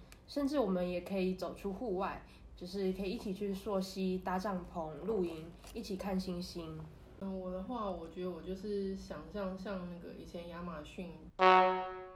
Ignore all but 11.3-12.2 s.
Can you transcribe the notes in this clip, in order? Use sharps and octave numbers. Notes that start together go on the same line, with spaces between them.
F#3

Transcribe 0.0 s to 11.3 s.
甚至我们也可以走出户外，就是可以一起去溯溪、搭帐篷、露营，一起看星星。嗯，我的话，我觉得我就是想象像那个以前亚马逊